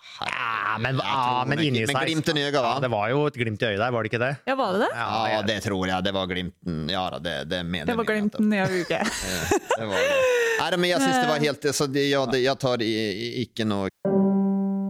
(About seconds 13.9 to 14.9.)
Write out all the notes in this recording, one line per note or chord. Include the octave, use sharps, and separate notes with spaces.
G3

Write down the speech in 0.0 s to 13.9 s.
Ja, men, ja, men det- inni men seg glimten i? Ja, Det var jo et glimt i øyet der, var det ikke det? Ja, var det det? Ja, det tror jeg. Det var glimten. Ja da, det, det mener Det var glimten i øyet. Det var det. Nei, men jeg syns det var helt så det, ja, det, Jeg tar ikke noe